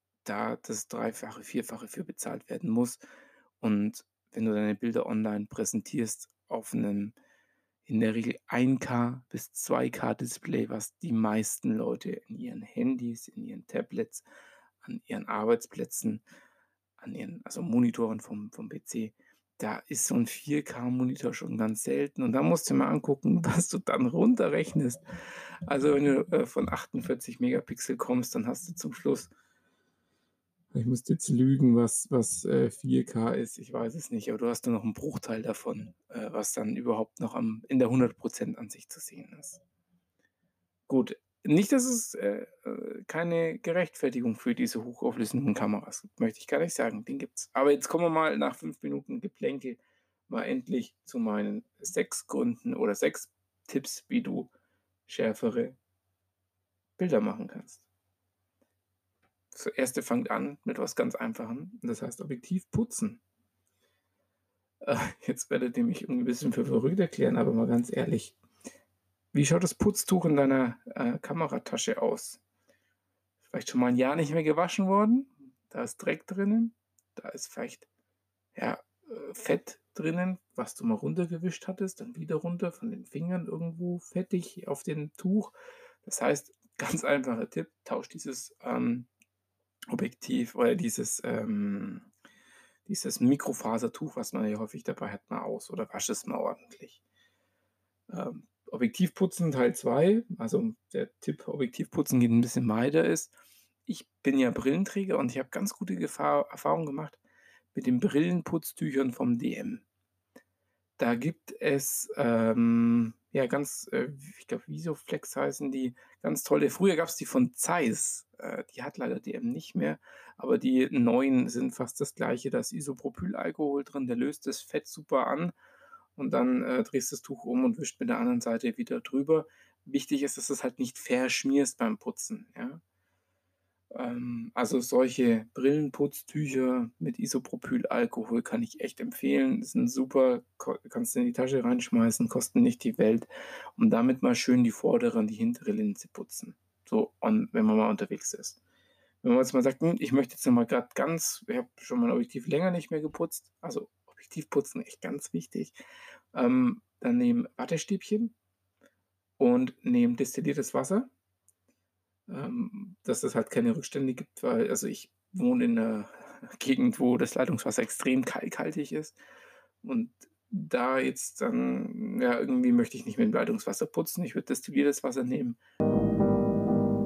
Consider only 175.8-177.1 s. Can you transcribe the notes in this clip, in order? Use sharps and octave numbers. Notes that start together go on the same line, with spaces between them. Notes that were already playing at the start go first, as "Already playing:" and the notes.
Already playing: G#2 D#3 G3 B3 D#5
A1
G#2 D#3 G3 B3
A1
G#2 D#3 G3 B3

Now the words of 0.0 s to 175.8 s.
da das Dreifache, Vierfache für bezahlt werden muss. Und wenn du deine Bilder online präsentierst auf einem in der Regel 1K bis 2K Display, was die meisten Leute in ihren Handys, in ihren Tablets, an ihren Arbeitsplätzen, an ihren also Monitoren vom, vom PC da ist so ein 4K-Monitor schon ganz selten. Und da musst du mal angucken, was du dann runterrechnest. Also wenn du äh, von 48 Megapixel kommst, dann hast du zum Schluss Ich muss jetzt lügen, was, was äh, 4K ist. Ich weiß es nicht. Aber du hast dann noch einen Bruchteil davon, äh, was dann überhaupt noch am, in der 100% Ansicht zu sehen ist. Gut. Nicht, dass es äh, äh, keine Gerechtfertigung für diese hochauflösenden Kameras gibt, möchte ich gar nicht sagen. Den gibt's. Aber jetzt kommen wir mal nach fünf Minuten Geplänkel mal endlich zu meinen sechs Gründen oder sechs Tipps, wie du schärfere Bilder machen kannst. Das erste fängt an mit was ganz Einfachem, das heißt Objektiv putzen. Äh, jetzt werdet ihr mich ein bisschen für verrückt erklären, aber mal ganz ehrlich, wie schaut das Putztuch in deiner äh, Kameratasche aus? Vielleicht schon mal ein Jahr nicht mehr gewaschen worden, da ist Dreck drinnen, da ist vielleicht ja, äh, Fett drinnen, was du mal runtergewischt hattest, dann wieder runter von den Fingern irgendwo fettig auf dem Tuch. Das heißt, ganz einfacher Tipp, tausch dieses ähm, Objektiv oder dieses, ähm, dieses Mikrofasertuch, was man ja häufig dabei hat, mal aus oder wasch es mal ordentlich. Ähm, Objektivputzen Teil 2, also der Tipp Objektivputzen geht ein bisschen weiter ist. Ich bin ja Brillenträger und ich habe ganz gute Gefahr, Erfahrungen gemacht mit den Brillenputztüchern vom DM. Da gibt es ähm, ja ganz, äh, ich glaube, Visoflex heißen die, ganz tolle. Früher gab es die von Zeiss, äh, die hat leider DM nicht mehr, aber die neuen sind fast das gleiche. Da ist Isopropylalkohol drin, der löst das Fett super an und dann äh, drehst das Tuch um und wischt mit der anderen Seite wieder drüber. Wichtig ist, dass es halt nicht verschmierst beim Putzen. Ja? Ähm, also solche Brillenputztücher mit Isopropylalkohol kann ich echt empfehlen. Die sind super, kannst du in die Tasche reinschmeißen, kosten nicht die Welt, um damit mal schön die vordere und die hintere Linse putzen. So, on, wenn man mal unterwegs ist. Wenn man jetzt mal sagt, hm, ich möchte jetzt mal gerade ganz, ich habe schon mein Objektiv länger nicht mehr geputzt, also Objektivputzen echt ganz wichtig. Ähm, dann nehmen Wattestäbchen und nehmen destilliertes Wasser ähm, dass es halt keine Rückstände gibt, weil, also ich wohne in einer Gegend, wo das Leitungswasser extrem kalkhaltig ist. Und da jetzt dann, ja, irgendwie möchte ich nicht mit dem Leitungswasser putzen. Ich würde destilliertes Wasser nehmen,